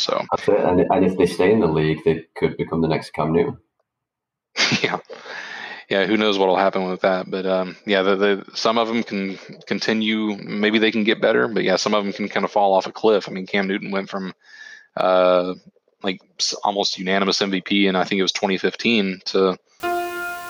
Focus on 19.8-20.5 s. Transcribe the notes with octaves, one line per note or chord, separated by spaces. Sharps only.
F4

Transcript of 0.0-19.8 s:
So That's it. And, and if they stay in the league, they could become the next Cam Newton. yeah, yeah. Who knows what will happen with that? But um, yeah, the, the, some of them can continue. Maybe they can get better, but yeah, some of them can kind of fall off a cliff. I mean, Cam Newton went from uh, like almost unanimous MVP, and I think it was 2015 to